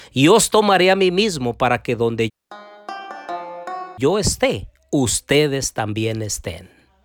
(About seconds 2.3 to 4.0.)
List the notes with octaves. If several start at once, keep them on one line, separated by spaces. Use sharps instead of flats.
G#3
G4
D4
F3
F#4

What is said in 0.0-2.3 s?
y os tomaré a mí mismo para que donde